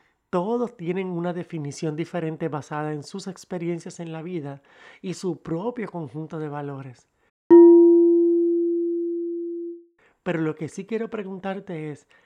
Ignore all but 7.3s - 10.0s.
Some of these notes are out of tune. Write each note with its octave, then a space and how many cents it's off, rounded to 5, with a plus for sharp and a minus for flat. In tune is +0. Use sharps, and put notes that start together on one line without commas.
F4 -40